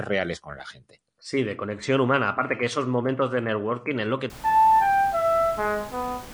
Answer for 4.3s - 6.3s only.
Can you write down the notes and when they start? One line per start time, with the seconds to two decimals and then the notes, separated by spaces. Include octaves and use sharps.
4.44 A5
4.81 G5
5.14 E5
5.58 G#3
5.92 B3